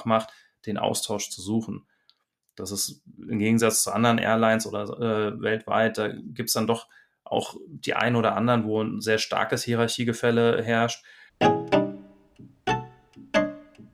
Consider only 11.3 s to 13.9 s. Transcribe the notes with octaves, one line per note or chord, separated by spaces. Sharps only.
A1 B2 C#4 G#4 G5 D#6
G3 D4 D#4
F#4 A4 A5
D4 C#5 D#5 C6